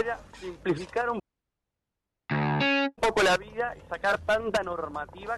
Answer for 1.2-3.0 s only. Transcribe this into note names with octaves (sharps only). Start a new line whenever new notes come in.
D2
C#4